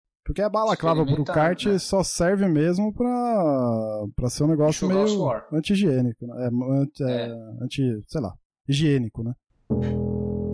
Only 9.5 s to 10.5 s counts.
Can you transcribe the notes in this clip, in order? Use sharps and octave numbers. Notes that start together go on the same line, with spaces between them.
E1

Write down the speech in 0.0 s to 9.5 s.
Porque a balaclava pro kart né? só serve mesmo pra, pra ser um negócio meio anti-higiênico. Né? É, anti, é. anti, sei lá, higiênico, né?